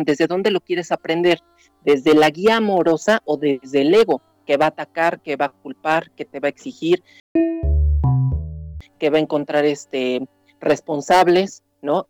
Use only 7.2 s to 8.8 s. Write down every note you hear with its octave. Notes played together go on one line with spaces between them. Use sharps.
E4
D2
C3
D#2